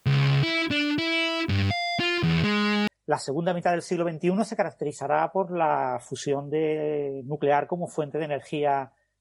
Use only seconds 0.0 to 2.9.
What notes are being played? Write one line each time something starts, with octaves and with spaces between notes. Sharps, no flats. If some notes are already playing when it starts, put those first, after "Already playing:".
C#2
E4
D4
E4
G2
F5
F4
E2
G#3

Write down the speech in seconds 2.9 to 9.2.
la segunda mitad del siglo XXI se caracterizará por la fusión de nuclear como fuente de energía